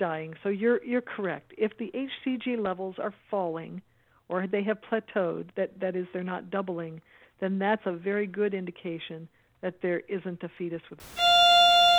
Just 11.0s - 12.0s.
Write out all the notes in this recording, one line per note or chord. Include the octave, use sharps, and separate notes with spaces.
F5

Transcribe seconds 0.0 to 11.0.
dying. So you're you're correct. If the HCG levels are falling or they have plateaued, that that is they're not doubling, then that's a very good indication that there isn't a fetus with